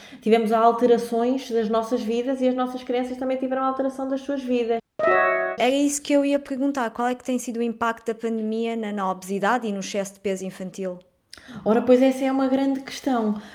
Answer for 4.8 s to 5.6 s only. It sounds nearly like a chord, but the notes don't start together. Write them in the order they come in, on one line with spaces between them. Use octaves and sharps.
D#5 E5 F#4 C#5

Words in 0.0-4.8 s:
tivemos alterações das nossas vidas e as nossas crianças também tiveram alteração das suas vidas.